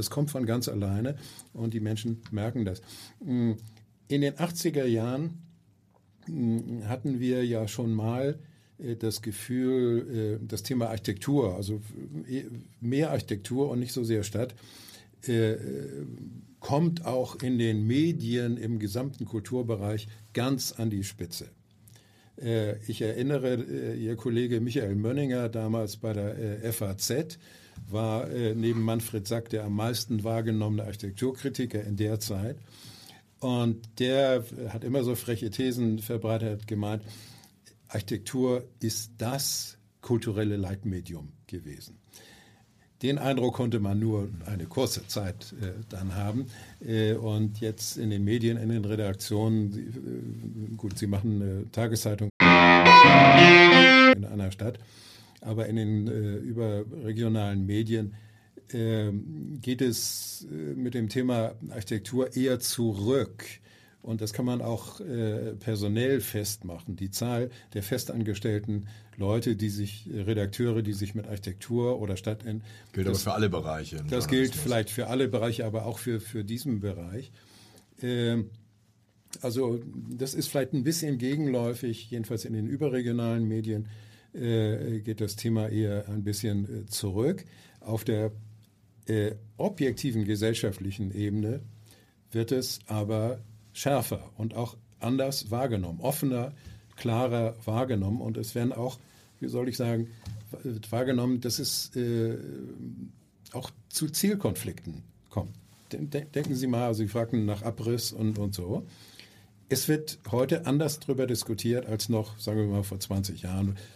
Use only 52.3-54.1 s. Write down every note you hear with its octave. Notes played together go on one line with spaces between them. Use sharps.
F2
B4
F2 C#3
F3
C4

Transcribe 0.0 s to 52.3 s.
Das kommt von ganz alleine und die Menschen merken das. In den 80er Jahren hatten wir ja schon mal äh, das Gefühl, äh, das Thema Architektur, also äh, mehr Architektur und nicht so sehr Stadt, kommt auch in den Medien im gesamten Kulturbereich ganz an die Spitze. Ich erinnere, Ihr Kollege Michael Mönninger damals bei der FAZ war neben Manfred Sack der am meisten wahrgenommene Architekturkritiker in der Zeit. Und der hat immer so freche Thesen verbreitet, gemeint, Architektur ist das kulturelle Leitmedium gewesen. Den Eindruck konnte man nur eine kurze Zeit äh, dann haben. Äh, und jetzt in den Medien, in den Redaktionen, äh, gut, sie machen eine Tageszeitung